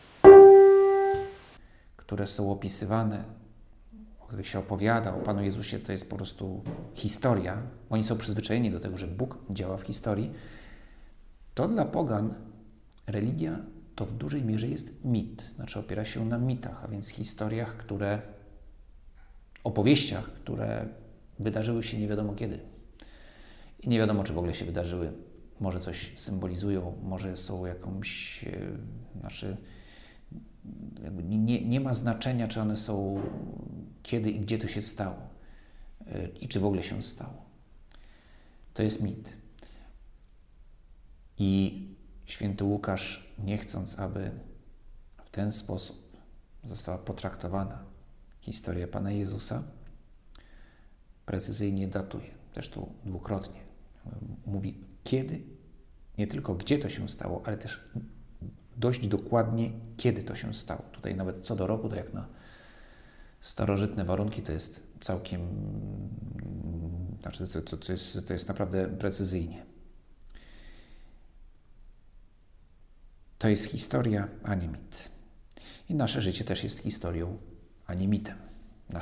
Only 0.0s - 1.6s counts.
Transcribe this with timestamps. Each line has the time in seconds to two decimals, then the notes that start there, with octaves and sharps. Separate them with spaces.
0.24 G4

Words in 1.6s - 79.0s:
które są opisywane, o których się opowiada o Panu Jezusie, to jest po prostu historia. Oni są przyzwyczajeni do tego, że Bóg działa w historii. To dla pogan religia to w dużej mierze jest mit, znaczy opiera się na mitach, a więc historiach, które, opowieściach, które wydarzyły się nie wiadomo kiedy. I nie wiadomo, czy w ogóle się wydarzyły. Może coś symbolizują, może są jakąś, e, znaczy, nie, nie ma znaczenia, czy one są kiedy i gdzie to się stało e, i czy w ogóle się stało. To jest mit. I święty Łukasz, nie chcąc, aby w ten sposób została potraktowana historia Pana Jezusa, precyzyjnie datuje, zresztą dwukrotnie. Mówi kiedy, nie tylko gdzie to się stało, ale też dość dokładnie kiedy to się stało. Tutaj nawet co do roku, to jak na starożytne warunki, to jest całkiem, znaczy to, to, to, jest, to jest naprawdę precyzyjnie. To jest historia, a nie mit. I nasze życie też jest historią, a nie mitem. Na